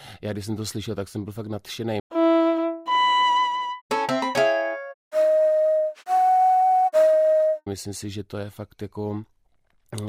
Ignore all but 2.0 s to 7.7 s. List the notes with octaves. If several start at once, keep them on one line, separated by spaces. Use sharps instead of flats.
E4
B5
C#4 E4 A4
C4 E5
B5
E4 G#4 C#5 F5 G5
D#5
F#5
D#5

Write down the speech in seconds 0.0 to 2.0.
já když jsem to slyšel, tak jsem byl fakt nadšený.